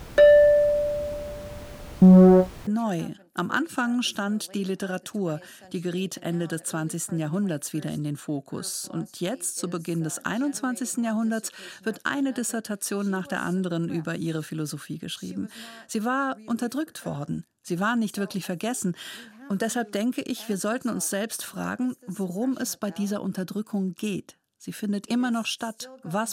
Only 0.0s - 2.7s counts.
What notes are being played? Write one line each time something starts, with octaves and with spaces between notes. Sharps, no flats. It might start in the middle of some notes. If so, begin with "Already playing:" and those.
D5
F#3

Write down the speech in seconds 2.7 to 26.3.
neu. Am Anfang stand die Literatur, die geriet Ende des 20. Jahrhunderts wieder in den Fokus. Und jetzt, zu Beginn des 21. Jahrhunderts, wird eine Dissertation nach der anderen über ihre Philosophie geschrieben. Sie war unterdrückt worden. Sie war nicht wirklich vergessen. Und deshalb denke ich, wir sollten uns selbst fragen, worum es bei dieser Unterdrückung geht. Sie findet immer noch statt. Was